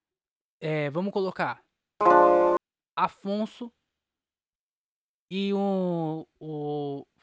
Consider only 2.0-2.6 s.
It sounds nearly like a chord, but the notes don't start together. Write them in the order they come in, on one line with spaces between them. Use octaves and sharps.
G#3 F3 D4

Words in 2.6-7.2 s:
Afonso e o, o,